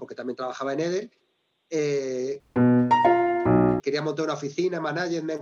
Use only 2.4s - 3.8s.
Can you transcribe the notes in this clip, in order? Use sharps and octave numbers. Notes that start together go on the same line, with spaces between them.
B2
A#5
F4
B1